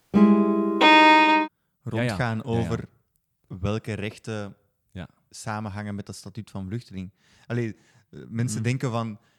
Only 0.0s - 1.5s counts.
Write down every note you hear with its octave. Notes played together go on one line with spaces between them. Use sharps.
G3 G#3 E4
D#4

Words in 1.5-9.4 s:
rondgaan Ja, ja. over welke rechten Ja. samenhangen met dat statuut van vluchteling. Allee, eh, mensen Mm. denken van